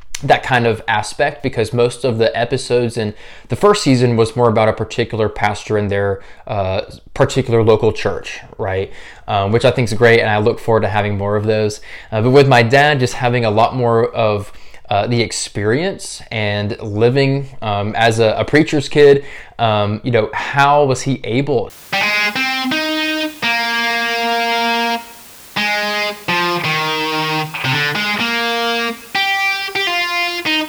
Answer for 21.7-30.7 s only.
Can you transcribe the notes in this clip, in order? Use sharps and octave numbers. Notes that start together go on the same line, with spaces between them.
G3
G#3
C4
D#4
A#3
G#3
F3
D#3
C3
D3
G#3
A#3
G4
G4
F4
D#4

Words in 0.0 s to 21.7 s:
that kind of aspect because most of the episodes in the first season was more about a particular pastor in their uh, particular local church, right? Um, which I think is great, and I look forward to having more of those. Uh, but with my dad, just having a lot more of uh, the experience and living um, as a, a, preacher's kid, um, you know, how was he able